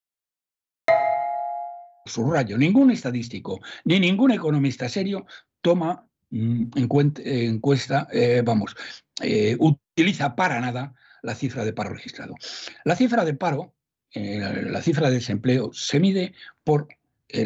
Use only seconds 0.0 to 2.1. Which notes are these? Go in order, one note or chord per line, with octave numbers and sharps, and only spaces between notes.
E5 F5 G#5